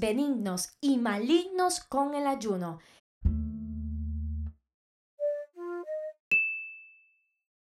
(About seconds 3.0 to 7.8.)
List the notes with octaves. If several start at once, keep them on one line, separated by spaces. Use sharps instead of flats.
D#2 A3
D5
F4
D#5
E7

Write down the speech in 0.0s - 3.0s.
benignos y malignos con el ayuno.